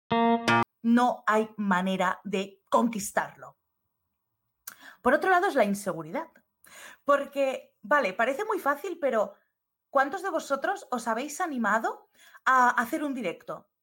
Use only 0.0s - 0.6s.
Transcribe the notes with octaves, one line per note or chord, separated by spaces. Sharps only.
A#3
A#2